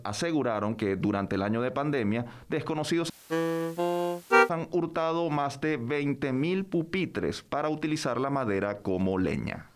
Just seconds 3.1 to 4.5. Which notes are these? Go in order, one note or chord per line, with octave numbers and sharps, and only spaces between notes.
E3
F3
B3 G4 A#4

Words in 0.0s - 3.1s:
aseguraron que durante el año de pandemia desconocidos